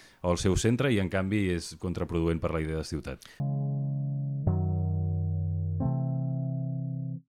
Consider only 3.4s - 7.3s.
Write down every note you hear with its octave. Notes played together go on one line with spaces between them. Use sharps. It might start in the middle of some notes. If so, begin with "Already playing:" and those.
Already playing: C#3 E3 G#3
F#2 D#3 F#3
C3 E3 A3 C4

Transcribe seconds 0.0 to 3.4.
o el seu centre, i en canvi és contraproduent per la idea de ciutat?